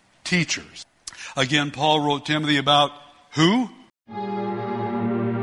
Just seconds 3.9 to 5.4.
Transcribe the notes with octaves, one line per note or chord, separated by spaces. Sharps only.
A#2 G3 G#4
G#4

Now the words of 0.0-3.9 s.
Teachers. Again, Paul wrote Timothy about who?